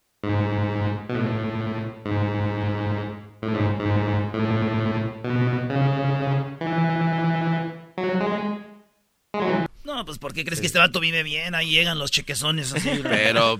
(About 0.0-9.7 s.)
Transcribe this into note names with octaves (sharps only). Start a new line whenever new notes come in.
G#2
B2
A2
G#2
A2
G#2
G#2
A2
B2
C#3
E3
F#3
G#3
G#3
F#3
E3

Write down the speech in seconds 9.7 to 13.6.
No, pues ¿por qué crees que este vato vive bien? Ahí llegan los chequezones así. Pero,